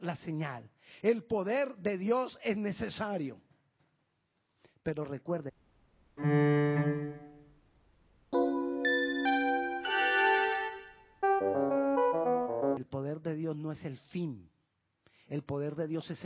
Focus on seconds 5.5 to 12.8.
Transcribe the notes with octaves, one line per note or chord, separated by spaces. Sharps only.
D3
C#4 F4 B4
A6
G5
G4 A4 F#6
G4
G2
C#3
C#4
B4
E3
B3
A#2
C#3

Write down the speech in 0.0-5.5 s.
la señal. El poder de Dios es necesario. Pero recuerda,